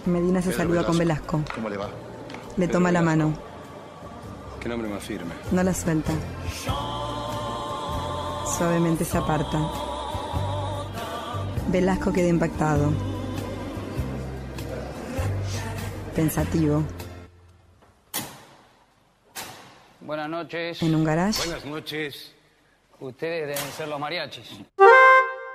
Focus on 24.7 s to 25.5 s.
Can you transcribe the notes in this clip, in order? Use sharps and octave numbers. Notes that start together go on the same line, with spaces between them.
G4
A#4
C5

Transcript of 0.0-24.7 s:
Medina se Pedro saluda con Velasco. ¿Cómo le va? Le toma la mano. Qué nombre más firme. No la suelta. Suavemente se aparta. Velasco queda impactado. Pensativo. Buenas noches. En un garage, Buenas noches. Ustedes deben ser los mariachis.